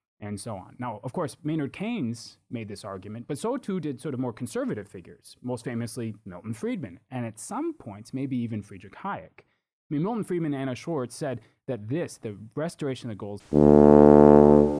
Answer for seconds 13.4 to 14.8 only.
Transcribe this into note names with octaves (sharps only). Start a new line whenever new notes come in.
D2